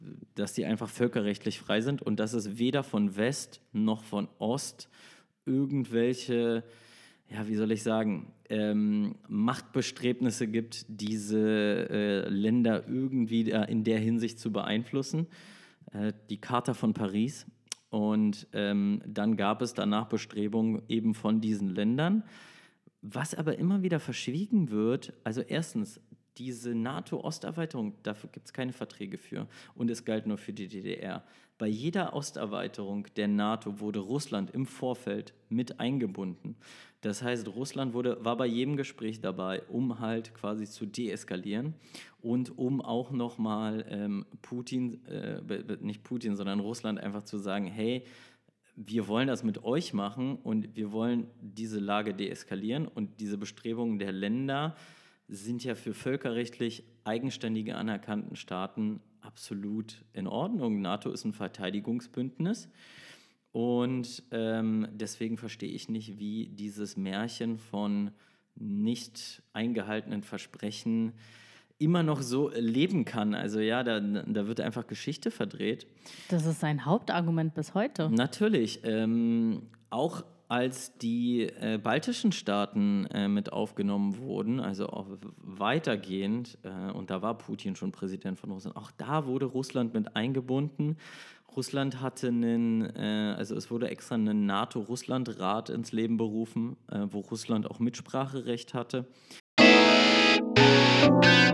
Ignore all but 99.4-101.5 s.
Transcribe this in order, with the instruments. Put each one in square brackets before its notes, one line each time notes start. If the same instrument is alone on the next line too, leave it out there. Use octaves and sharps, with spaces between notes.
[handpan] A3 B3 D#4 [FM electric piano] E4 C#5 D#5 [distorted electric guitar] G#4 E5
[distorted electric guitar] G#2 F#3 [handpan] B2 C#4 [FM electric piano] G#4 A5
[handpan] F3 C4 D4 [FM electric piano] D5
[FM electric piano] B2 G6 [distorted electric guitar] B3